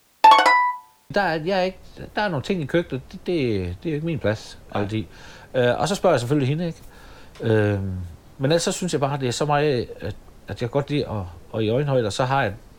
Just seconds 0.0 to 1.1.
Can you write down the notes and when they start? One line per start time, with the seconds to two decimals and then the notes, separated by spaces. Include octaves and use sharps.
0.24 A5
0.31 C#6
0.38 F#5
0.46 B5